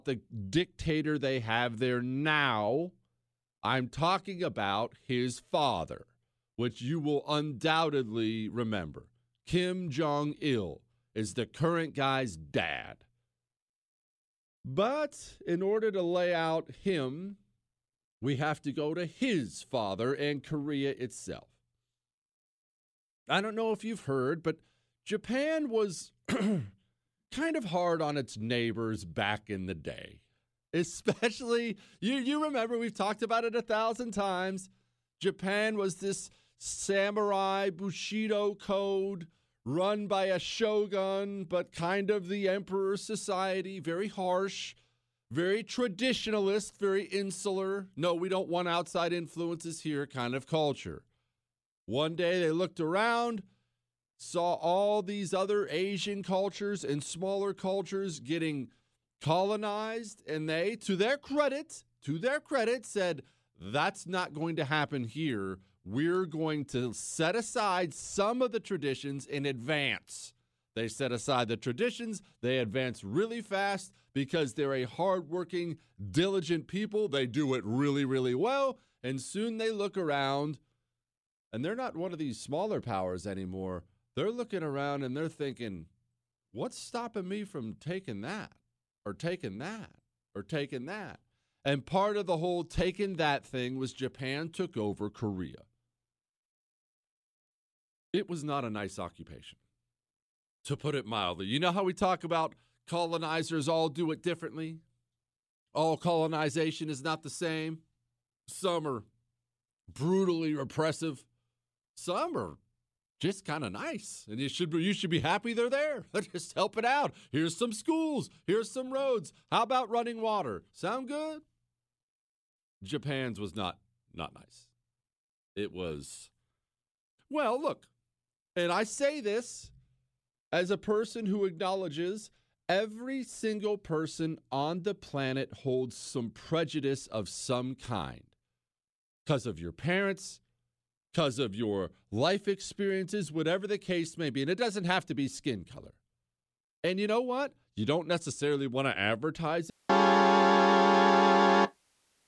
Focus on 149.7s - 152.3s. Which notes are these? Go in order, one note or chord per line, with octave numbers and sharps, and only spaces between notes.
G3 C#4 F4 G#4 A4